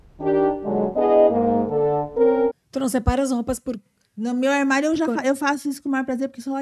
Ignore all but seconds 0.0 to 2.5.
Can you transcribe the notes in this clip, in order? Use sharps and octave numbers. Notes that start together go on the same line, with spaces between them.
D#3 D4 G4
A#2 D3 F#3 G#3
B3 D4 E4 G#4 D#5
G#2 A#3
D3 A4
C4 C#4 A#4